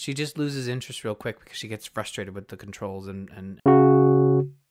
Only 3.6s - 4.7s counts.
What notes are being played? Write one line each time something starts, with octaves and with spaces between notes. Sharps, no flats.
C#3 F#4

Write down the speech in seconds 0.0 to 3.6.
She just loses interest real quick because she gets frustrated with the controls and and,